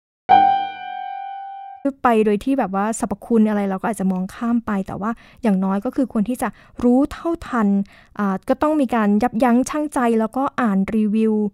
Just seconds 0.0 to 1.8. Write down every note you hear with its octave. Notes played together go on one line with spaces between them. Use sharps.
F#5 G5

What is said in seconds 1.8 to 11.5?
ไปโดยที่แบบว่าสรรพคุณอะไรเราก็อาจจะมองข้ามไป แต่ว่าอย่างน้อยก็คือควรที่จะรู้เท่าทันก็ต้องมีการยับยั้งชั่งใจ แล้วก็อ่านรีวิว